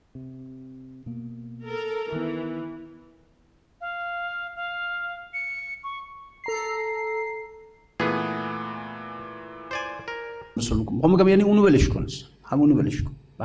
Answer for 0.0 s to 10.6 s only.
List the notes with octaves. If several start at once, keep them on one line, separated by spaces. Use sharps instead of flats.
C3
B2 A#3
A4 A#4
D#3 E3 B3
F5
F5
C#7
C#6
A4 A#5 C7
A#2 E3 A3 B3 G#4
C5 D5 G#5
A#4